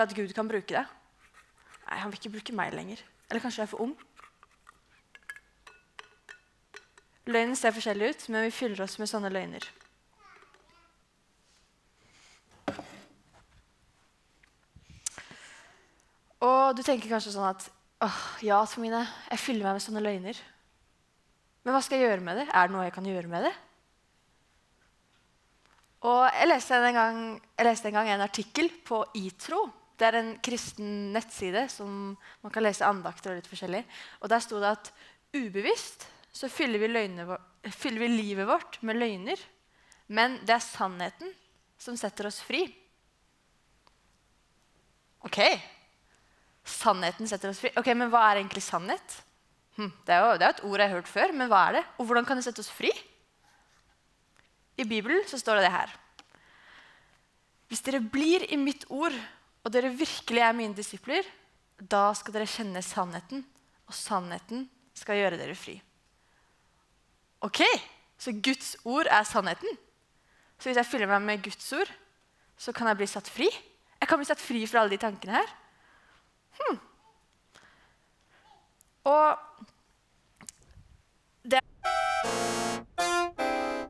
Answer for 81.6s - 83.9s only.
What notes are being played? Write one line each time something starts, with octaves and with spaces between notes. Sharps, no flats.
E5 F#5 G5
A#2 F3 A3 A#3 C4 C#4
F4
C4 D4 E4 G4 G#4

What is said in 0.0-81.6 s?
at Gud kan bruke deg. Nei, han vil ikke bruke meg lenger. Eller kanskje jeg er for ung. Løgnen ser forskjellig ut, men vi fyller oss med sånne løgner. Og du tenker kanskje sånn at åh, ja, Tomine, jeg fyller meg med sånne løgner. Men hva skal jeg gjøre med det? Er det noe jeg kan gjøre med det? Og jeg leste, en gang, leste en gang en artikkel på ITRO. Det er en kristen nettside som man kan lese andakter og litt forskjellig. Og Der sto det at ubevisst så fyller vi, fyller vi livet vårt med løgner. Men det er sannheten som setter oss fri. Ok. Sannheten setter oss fri. Ok, Men hva er egentlig sannhet? Hm, det, er jo, det er et ord jeg har hørt før, men hva er det? Og hvordan kan det sette oss fri? I Bibelen så står det det her. Hvis dere blir i mitt ord, og dere virkelig er mine disipler, da skal dere kjenne sannheten, og sannheten skal gjøre dere fri. Ok, så Guds ord er sannheten. Så hvis jeg fyller meg med Guds ord, så kan jeg bli satt fri? Jeg kan bli satt fri fra alle de tankene her. Hmm. Og det